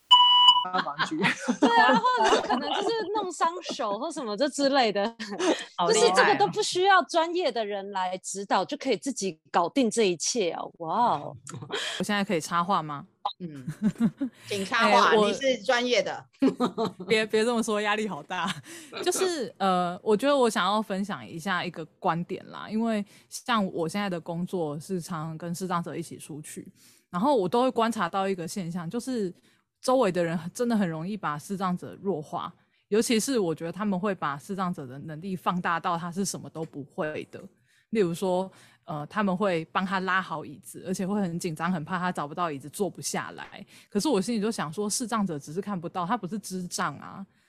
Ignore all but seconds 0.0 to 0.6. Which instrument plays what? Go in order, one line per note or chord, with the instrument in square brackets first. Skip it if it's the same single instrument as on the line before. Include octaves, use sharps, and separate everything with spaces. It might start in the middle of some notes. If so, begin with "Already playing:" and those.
[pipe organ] B5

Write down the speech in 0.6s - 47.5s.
防局。对啊，或者可能就是弄伤手或什么这之类的，就是这个都不需要专业的人来指导，就可以自己搞定这一切哦。哇哦！我现在可以插话吗？嗯，请插话。欸、你是专业的，别别这么说，压力好大。就是呃，我觉得我想要分享一下一个观点啦，因为像我现在的工作是常常跟视障者一起出去，然后我都会观察到一个现象，就是周围的人真的很容易把视障者弱化，尤其是我觉得他们会把视障者的能力放大到他是什么都不会的。例如说，呃，他们会帮他拉好椅子，而且会很紧张，很怕他找不到椅子坐不下来。可是我心里就想说，视障者只是看不到，他不是智障啊。